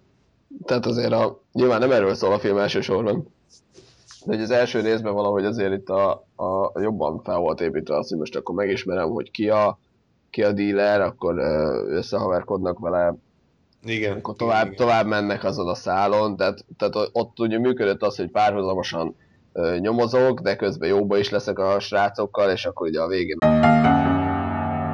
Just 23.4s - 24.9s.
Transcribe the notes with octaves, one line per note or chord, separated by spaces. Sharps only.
D#2 D#5
D#2 F5
F#2 F#5
F#2